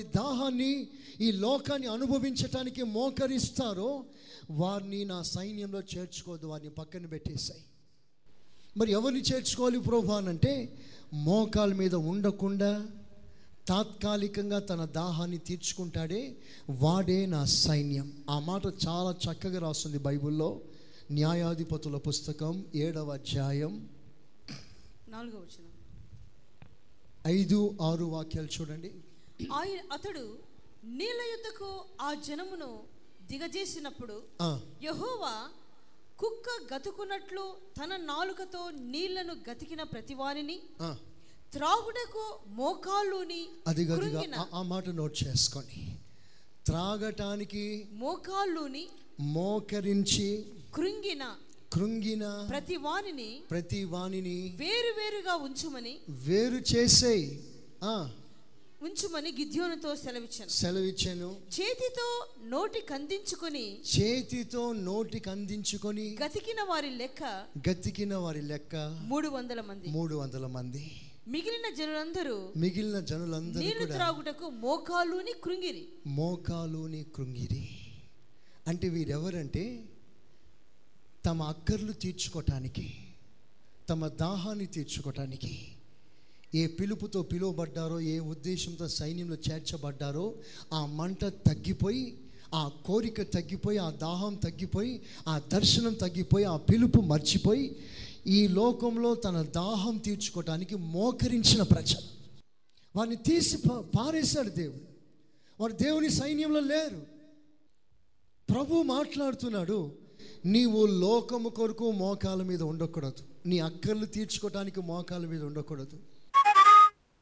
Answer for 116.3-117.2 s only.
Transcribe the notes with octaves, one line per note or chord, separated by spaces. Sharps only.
C#6
G#5
D6
D#6